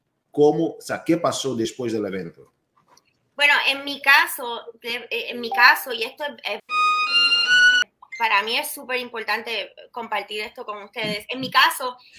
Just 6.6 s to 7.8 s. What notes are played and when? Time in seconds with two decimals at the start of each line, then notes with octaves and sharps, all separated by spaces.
6.71 D#6
7.09 F6
7.48 F#6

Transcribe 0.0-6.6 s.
¿Cómo, qué pasó después del evento? Bueno, en mi caso, eh, en mi caso, y esto